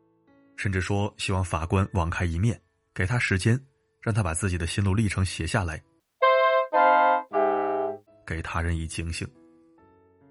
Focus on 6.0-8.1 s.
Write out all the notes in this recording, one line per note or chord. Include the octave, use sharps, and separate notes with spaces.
C5 E5
C4 D#4 C5 F5 A5 B5
G#2 G4 E5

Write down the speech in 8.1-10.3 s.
给他人以警醒。